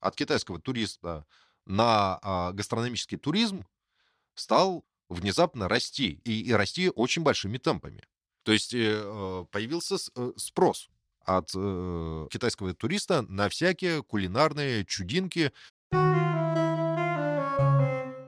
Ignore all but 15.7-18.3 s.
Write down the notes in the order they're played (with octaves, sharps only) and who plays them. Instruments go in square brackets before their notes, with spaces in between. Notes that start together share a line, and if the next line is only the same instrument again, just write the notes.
[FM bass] D#3 [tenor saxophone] F#4
[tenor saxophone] F4
E4
E4
E4
F4
D4
C#4
[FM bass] C#3 [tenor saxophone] C#4
[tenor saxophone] C4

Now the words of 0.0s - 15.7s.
от китайского туриста на а, гастрономический туризм стал внезапно расти, и, и расти очень большими темпами. То есть э, э появился спрос от э, китайского туриста на всякие кулинарные чудинки,